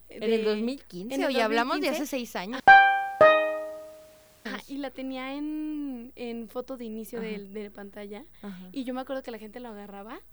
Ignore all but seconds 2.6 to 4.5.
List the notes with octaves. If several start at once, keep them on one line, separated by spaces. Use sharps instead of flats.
G5
D#5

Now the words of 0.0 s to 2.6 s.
en el 2015, en hablamos de hace seis años.